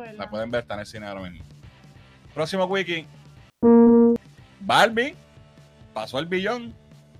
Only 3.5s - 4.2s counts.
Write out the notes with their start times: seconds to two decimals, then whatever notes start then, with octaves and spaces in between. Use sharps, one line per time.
3.63 A#3
3.86 A#3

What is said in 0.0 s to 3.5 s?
la pueden ver, está en el cine ahora mismo. Próximo wiki.